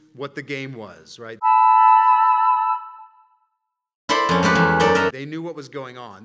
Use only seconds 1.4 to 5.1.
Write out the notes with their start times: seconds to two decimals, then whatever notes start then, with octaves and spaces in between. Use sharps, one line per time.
1.41 A5 B5 E6
4.09 E4 A4 C5 D5 B5 C6
4.29 F2 C#4
4.43 G#3 A3 G4 B4
4.55 E2
4.80 F#2 D#4 A4 D5
4.95 A#4 D#5 E5